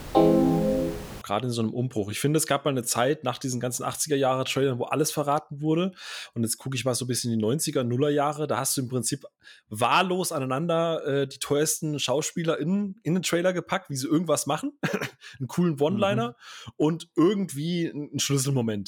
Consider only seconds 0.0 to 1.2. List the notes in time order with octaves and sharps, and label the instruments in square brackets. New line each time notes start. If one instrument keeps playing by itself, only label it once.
[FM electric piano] E3 G#3 C4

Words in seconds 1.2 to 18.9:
gerade in so einem Umbruch. Ich finde, es gab mal eine Zeit nach diesen ganzen 80er-Jahre-Trailern, wo alles verraten wurde. Und jetzt gucke ich mal so ein bisschen in die 90er, Nuller-Jahre. Da hast du im Prinzip wahllos aneinander äh, die teuersten Schauspieler in, in den Trailer gepackt, wie sie irgendwas machen. einen coolen One-Liner mhm. und irgendwie einen Schlüsselmoment.